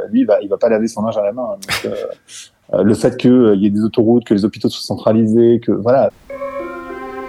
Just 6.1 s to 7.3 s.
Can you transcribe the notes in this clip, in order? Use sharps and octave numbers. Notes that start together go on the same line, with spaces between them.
C4 C#5
F4
G4
G4